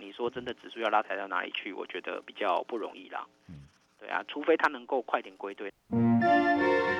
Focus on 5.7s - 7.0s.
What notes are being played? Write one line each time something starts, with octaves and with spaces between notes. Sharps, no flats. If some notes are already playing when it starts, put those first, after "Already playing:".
A#2 A#3
D4 F4 F5 A6
F#4 A#4 C5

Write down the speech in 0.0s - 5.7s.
你说真的，指数要拉抬到哪里去？我觉得比较不容易啦。嗯，对啊，除非它能够快点归队。